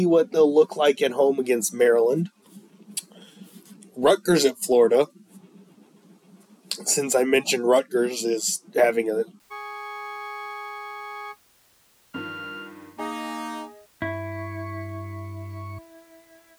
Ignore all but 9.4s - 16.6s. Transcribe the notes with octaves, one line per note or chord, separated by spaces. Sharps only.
G#4 C#6
G2 D#3 F3 F6
A#3 D#4 G#4 D#5
G2 E4 C#6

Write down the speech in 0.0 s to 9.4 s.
what they'll look like at home against Maryland. Rutgers at Florida. Since I mentioned Rutgers is having a